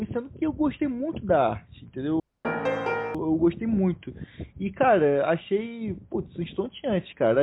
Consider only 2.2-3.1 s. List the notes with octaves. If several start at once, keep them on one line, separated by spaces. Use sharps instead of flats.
A1 A2 A3 C#4 A#4
C5
A#4